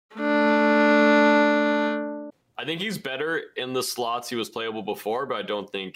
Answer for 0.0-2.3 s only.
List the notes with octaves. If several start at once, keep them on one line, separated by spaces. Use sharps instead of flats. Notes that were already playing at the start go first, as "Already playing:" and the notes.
A3 D4